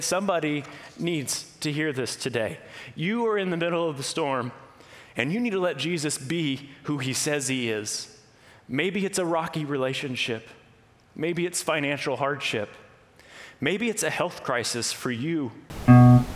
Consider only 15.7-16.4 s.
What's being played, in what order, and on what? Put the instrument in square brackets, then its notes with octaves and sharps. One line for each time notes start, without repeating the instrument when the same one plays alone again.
[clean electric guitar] B2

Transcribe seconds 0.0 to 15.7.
Somebody needs to hear this today. You are in the middle of the storm, and you need to let Jesus be who he says he is. Maybe it's a rocky relationship, maybe it's financial hardship, maybe it's a health crisis for you